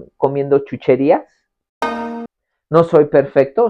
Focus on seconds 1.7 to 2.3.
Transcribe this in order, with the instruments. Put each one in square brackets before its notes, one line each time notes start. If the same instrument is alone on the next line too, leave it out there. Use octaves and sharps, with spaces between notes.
[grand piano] A#3 [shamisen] D#4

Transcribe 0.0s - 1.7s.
comiendo chucherías?